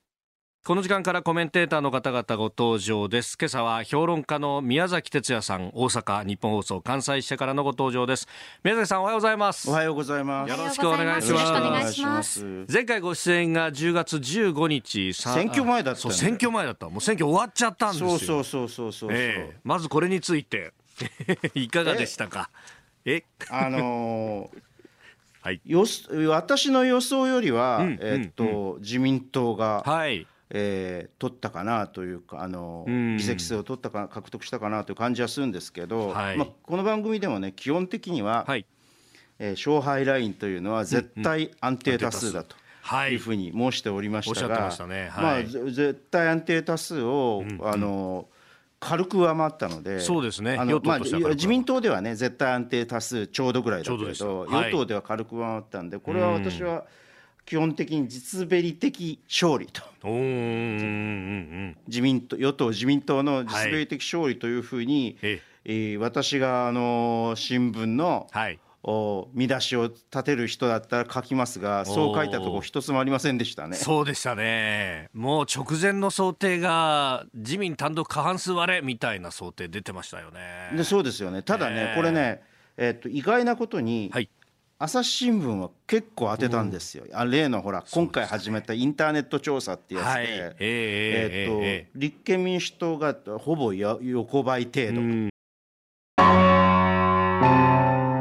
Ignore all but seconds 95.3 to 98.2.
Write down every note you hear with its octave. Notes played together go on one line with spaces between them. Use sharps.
F#2 C#5 C#6
C3 A5 D#7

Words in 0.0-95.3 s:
この時間からコメンテーターの方々ご登場です。今朝は評論家の宮崎哲也さん、大阪日本放送関西支社からのご登場です。宮崎さんおはようございます。おはようございます。よろしくお願いします。よろしくお願いします。前回ご出演が10月15日、選挙前だった、ね、選挙前だった。もう選挙終わっちゃったんですよ。そうそうそうそうえー、まずこれについていかがでしたか？え、あのーはい、よ私の予想よりは、うん、えっと、うんうん、自民党が、はい、えー、取ったかなというかあの、議席数を取ったか獲得したかなという感じはするんですけど、はい、まあ、この番組でもね基本的には、はい、えー、勝敗ラインというのは絶対安定多数だと。い。うふうに申しておりましたが、まあ、絶対安定多数を、うんうん、あの軽く上回ったので、そうですね、あのまあ、自民党ではね、絶対安定多数ちょうどぐらいだけど、与党では軽く上回ったんで、これは私は、基本的に実べり的勝利と、自民党与党・自民党の実べり的勝利というふうに、はい、えー、私があの新聞の、はいお見出しを立てる人だったら書きますが、そう書いたとこ一つもありませんでしたね。そうでしたね。もう直前の想定が、自民単独過半数割れみたいな想定出てましたよね。でそうですよね。ただね、これね、えー、っと、意外なことに、はい、朝日新聞は結構当てたんですよ、あ例のほら、今回始めたインターネット調査っていうやつで、えっと立憲民主党がほぼ横ばい程度、